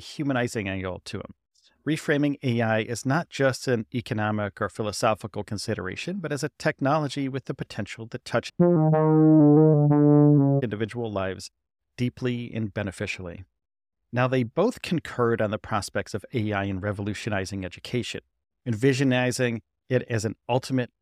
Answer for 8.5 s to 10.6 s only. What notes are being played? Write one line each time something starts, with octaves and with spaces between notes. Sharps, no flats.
F3
D#3
D#3
D3
D#3
D3
D3
C#3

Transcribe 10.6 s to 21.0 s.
individual lives deeply and beneficially. Now, they both concurred on the prospects of AI in revolutionizing education, envisionizing it as an ultimate